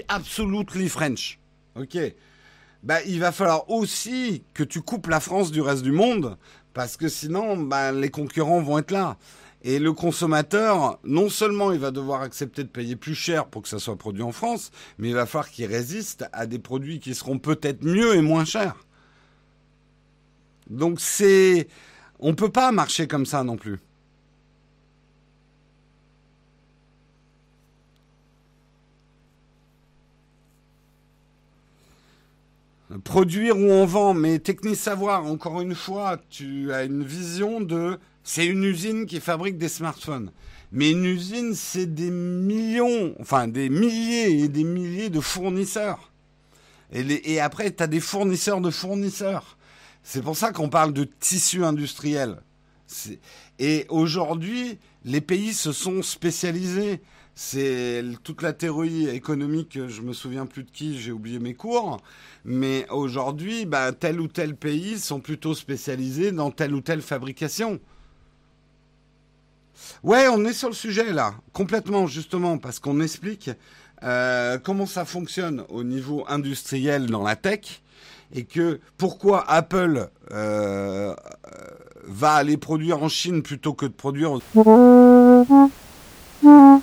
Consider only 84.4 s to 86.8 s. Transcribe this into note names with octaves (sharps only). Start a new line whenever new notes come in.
A3
A3
B3
C#4
D4
C#4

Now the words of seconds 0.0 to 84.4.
absolutely French. Ok. Bah, il va falloir aussi que tu coupes la France du reste du monde, parce que sinon, bah, les concurrents vont être là. Et le consommateur, non seulement il va devoir accepter de payer plus cher pour que ça soit produit en France, mais il va falloir qu'il résiste à des produits qui seront peut-être mieux et moins chers. Donc c'est... On ne peut pas marcher comme ça non plus. Produire ou on vend, mais Techni Savoir, encore une fois, tu as une vision de c'est une usine qui fabrique des smartphones. Mais une usine, c'est des millions, enfin des milliers et des milliers de fournisseurs. Et, après, tu as des fournisseurs de fournisseurs. C'est pour ça qu'on parle de tissu industriel. Et aujourd'hui, les pays se sont spécialisés. C'est toute la théorie économique, je me souviens plus de qui, j'ai oublié mes cours. Mais aujourd'hui, bah, tel ou tel pays sont plutôt spécialisés dans telle ou telle fabrication. Ouais, on est sur le sujet là, complètement justement, parce qu'on explique euh, comment ça fonctionne au niveau industriel dans la tech et que pourquoi Apple euh, va aller produire en Chine plutôt que de produire aux